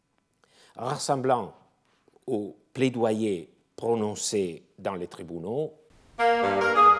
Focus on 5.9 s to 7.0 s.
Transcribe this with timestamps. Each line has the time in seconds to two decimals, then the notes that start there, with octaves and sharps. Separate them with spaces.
6.19 A#3
6.42 G2
6.61 A#3 A#4
6.75 G#4 D#6